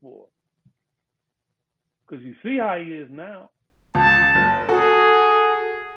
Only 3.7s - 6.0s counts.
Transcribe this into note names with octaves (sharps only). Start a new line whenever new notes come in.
C#2 A5
F#1
F#4 G#4 A4